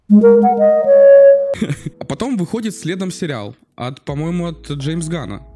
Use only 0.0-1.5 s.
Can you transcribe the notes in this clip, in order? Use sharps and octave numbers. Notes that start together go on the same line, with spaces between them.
G#3
A#4
F#5
D#5
C#5